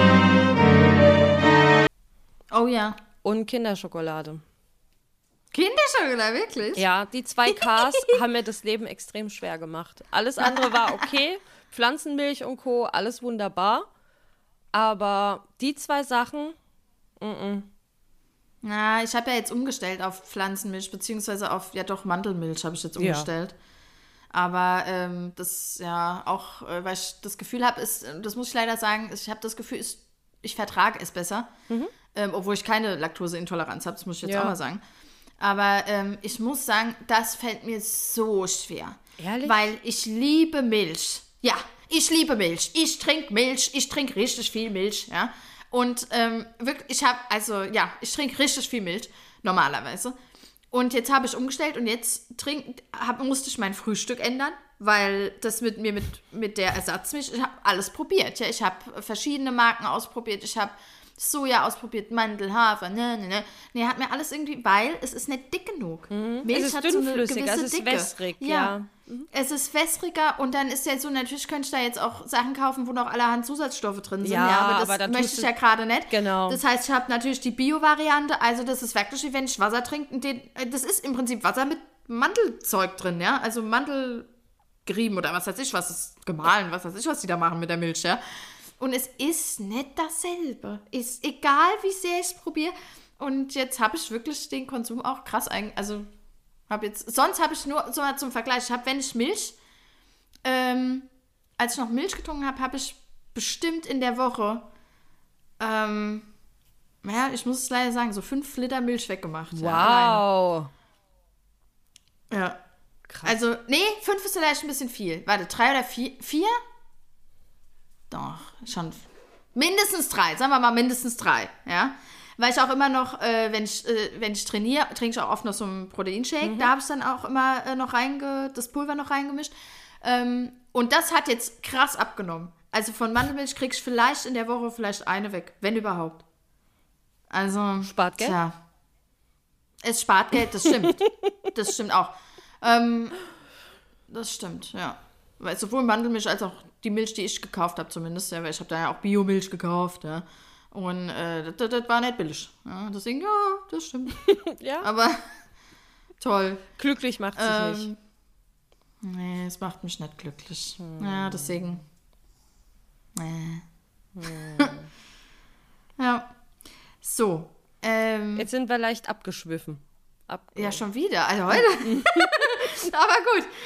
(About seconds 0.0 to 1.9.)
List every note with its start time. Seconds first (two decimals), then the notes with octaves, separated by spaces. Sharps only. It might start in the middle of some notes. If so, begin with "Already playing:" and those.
Already playing: G2 F#3 C4 D#4 C5
0.56 F#2 D3 A3 D#4 A#4
0.99 D5
1.41 D3 A3 D#4 D#5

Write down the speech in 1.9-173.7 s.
Oh ja. Und Kinderschokolade. Kinderschokolade, wirklich? Ja, die zwei Ks haben mir das Leben extrem schwer gemacht. Alles andere war okay. Pflanzenmilch und Co., alles wunderbar. Aber die zwei Sachen, mm, -mm. Na, ich habe ja jetzt umgestellt auf Pflanzenmilch, beziehungsweise auf, ja doch, Mandelmilch habe ich jetzt umgestellt. Ja. Aber ähm, das, ja, auch, äh, weil ich das Gefühl habe, ist, das muss ich leider sagen, ich habe das Gefühl, ist, ich vertrage es besser. Mhm. Ähm, obwohl ich keine Laktoseintoleranz habe, das muss ich jetzt ja. auch mal sagen. Aber ähm, ich muss sagen, das fällt mir so schwer. Ehrlich? Weil ich liebe Milch. Ja, ich liebe Milch. Ich trinke Milch. Ich trinke richtig viel Milch. Ja. Und ähm, wirklich, ich habe, also ja, ich trinke richtig viel Milch, normalerweise. Und jetzt habe ich umgestellt und jetzt trink, hab, musste ich mein Frühstück ändern, weil das mit mir mit, mit der Ersatzmilch, ich habe alles probiert. Ja, ich habe verschiedene Marken ausprobiert. Ich habe Soja ausprobiert, Mandel, Hafer, ne, ne, ne. Nee, hat mir alles irgendwie, weil es ist nicht dick genug. Mhm. Milch es ist hat dünnflüssig, so eine gewisse es ist Dicke. wässrig, ja. ja. Mhm. Es ist wässriger und dann ist ja so, natürlich könnte ich da jetzt auch Sachen kaufen, wo noch allerhand Zusatzstoffe drin sind. Ja, ja aber das aber möchte ich ja gerade nicht. Genau. Das heißt, ich habe natürlich die Bio-Variante, also das ist wirklich wie wenn ich Wasser trinke. Den, das ist im Prinzip Wasser mit Mandelzeug drin, ja. Also Mandelgrieben oder was weiß ich, was ist gemahlen, was weiß ich, was die da machen mit der Milch, ja. Und es ist nicht dasselbe. Ist egal, wie sehr ich es probiere. Und jetzt habe ich wirklich den Konsum auch krass ein. Also habe jetzt. Sonst habe ich nur so mal zum Vergleich. Ich habe, wenn ich Milch, ähm, als ich noch Milch getrunken habe, habe ich bestimmt in der Woche, ähm, ja, ich muss es leider sagen, so fünf Liter Milch weggemacht. Wow. Ja. ja. Krass. Also, nee, fünf ist vielleicht ein bisschen viel. Warte, drei oder vier? Vier? Doch, schon mindestens drei, sagen wir mal mindestens drei, ja. Weil ich auch immer noch, äh, wenn ich, äh, wenn ich trainiere, trinke ich auch oft noch so einen Proteinshake. Mhm. Da habe ich dann auch immer äh, noch reinge, das Pulver noch reingemischt. Ähm, und das hat jetzt krass abgenommen. Also von Mandelmilch kriegst du vielleicht in der Woche vielleicht eine weg, wenn überhaupt. Also. Spart Geld? Tja. Es spart Geld, das stimmt. das stimmt auch. Ähm, das stimmt, ja. Weil sowohl Mandelmilch als auch die Milch, die ich gekauft habe, zumindest, ja, weil ich habe da ja auch Biomilch gekauft, ja. Und äh, das, das, war nicht billig. Ja. Deswegen, ja, das stimmt. ja. Aber toll. Glücklich macht sich ähm, nicht. Nee, es macht mich nicht glücklich. Hm. Ja, deswegen. Nee. Hm. ja. So. Ähm, Jetzt sind wir leicht abgeschwiffen. Ab ja, schon wieder. Also heute. aber gut,